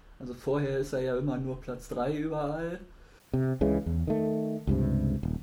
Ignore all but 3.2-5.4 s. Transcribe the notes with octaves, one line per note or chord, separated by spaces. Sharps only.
C3
C#2 C#3 E3 G#3
E2
D#3 A3
C#2 G2 C3
D#1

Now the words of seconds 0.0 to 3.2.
Also vorher ist er ja immer nur Platz 3 überall.